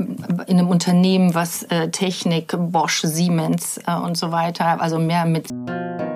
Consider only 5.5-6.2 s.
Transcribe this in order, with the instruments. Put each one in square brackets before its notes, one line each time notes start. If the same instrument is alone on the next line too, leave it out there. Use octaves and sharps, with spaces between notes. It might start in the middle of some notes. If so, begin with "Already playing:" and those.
Already playing: [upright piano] B2
[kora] F3 [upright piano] F#4
[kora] D#3 [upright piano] B3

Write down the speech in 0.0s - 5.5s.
in einem Unternehmen, was äh, Technik, Bosch, Siemens äh, und so weiter, also mehr mit